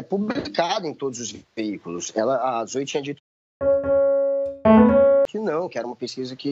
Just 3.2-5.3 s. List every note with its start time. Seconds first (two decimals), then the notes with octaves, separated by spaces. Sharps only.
3.61 C#4
3.84 C#4
4.65 A3
4.77 B3
4.89 C#4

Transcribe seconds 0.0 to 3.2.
publicada em todos os veículos. Ela, a Zoe tinha dito